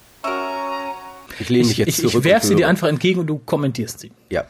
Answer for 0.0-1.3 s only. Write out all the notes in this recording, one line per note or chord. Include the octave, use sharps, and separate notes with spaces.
C#4 F#4 A#4 E5 A#5 C#6